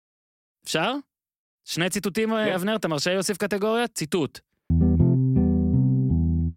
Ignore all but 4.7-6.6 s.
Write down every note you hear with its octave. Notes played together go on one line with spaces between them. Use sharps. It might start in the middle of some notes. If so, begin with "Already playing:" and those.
Already playing: E2
G3 B3
C3 F3 A3
E2 G3 B3
C3
E2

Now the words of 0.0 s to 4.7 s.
אפשר? שני ציטוטים, כן. אבנר, אתה מרשה לי להוסיף קטגוריות? ציטוט.